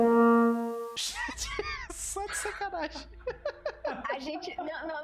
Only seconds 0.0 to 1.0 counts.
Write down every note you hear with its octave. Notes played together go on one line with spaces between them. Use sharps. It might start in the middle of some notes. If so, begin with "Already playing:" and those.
Already playing: A#3